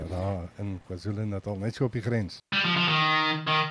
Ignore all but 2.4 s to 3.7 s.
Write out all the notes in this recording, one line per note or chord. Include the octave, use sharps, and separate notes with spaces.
G3
F3
F3
D#3
D#3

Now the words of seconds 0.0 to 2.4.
Ja, daar in KwaZulu-Natal, net so op die grens.